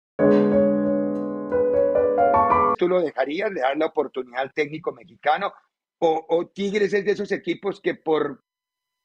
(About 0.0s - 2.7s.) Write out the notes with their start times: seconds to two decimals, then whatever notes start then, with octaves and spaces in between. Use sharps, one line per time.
0.19 D3 G#3 B3 D4 C#5
0.52 C#5
0.85 C#5
1.52 B4
1.74 C#5
1.95 B4 D5
2.18 C#5 F5
2.34 A5 C#6
2.50 B5 D6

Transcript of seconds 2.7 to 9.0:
¿Tú lo dejarías de dar la oportunidad al técnico mexicano? ¿O, o Tigres es de esos equipos que por